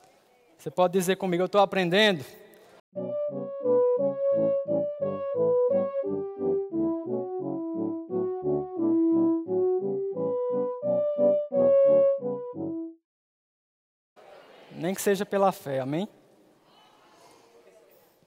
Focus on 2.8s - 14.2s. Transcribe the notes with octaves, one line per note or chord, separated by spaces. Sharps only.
B2 F#3 C#4 D5
C#3 G3 B3 C#5
B2 A3 D4 B4
C#3 G3 C#4 C#5
A2 E3 A3 C#4
A2 E3 G3 C#4 D5
G2 D3 G3 C#5
A2 E3 A3 B4
A2 G3 B3 C#5
F#2 D3 G3 D4 G4
F#2 E3 B3 D4
E2 D3 A3 E4
B2 A3 C#4 F#4
C#3 F#3 C#4 E4
A2 F#3 A3 D4
A2 F#3 B3 F#4
D2 D3 A3 C#4 F#4
B2 A3 D4 E4
B2 G3 D4
A2 F#3 C#4 F#4
C#3 G3 B3 G4
A2 E3 G3 C#4 B4
C#3 G3 B3 D4
B2 F#3 C#4 D5
C#3 G3 B3 D4
E2 B2 F#3 B3 C#5
F#2 D3 F#3 A3 C#4
C#3 G3 B3 B4
G2 D3 F#3 C#4 E4